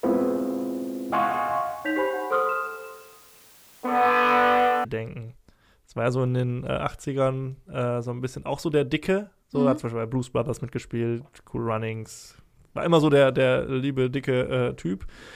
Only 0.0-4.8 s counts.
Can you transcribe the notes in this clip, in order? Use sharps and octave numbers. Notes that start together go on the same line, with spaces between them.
G#3 B3 C4 E4 F4 B4
D#5 F5 F#5 G#5 C6 C#6
D#4 C#5 G6 B6 F7
G4 C5 G#5 B5
F#5
A4 C5 C6 D#6 F6
E7
D3 B3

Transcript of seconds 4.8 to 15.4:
denken. Das war ja so in den äh, 80ern äh, so ein bisschen auch so der Dicke, so mhm. hat zum Beispiel bei Blues Brothers mitgespielt, Cool Runnings. War immer so der, der liebe, dicke äh, Typ.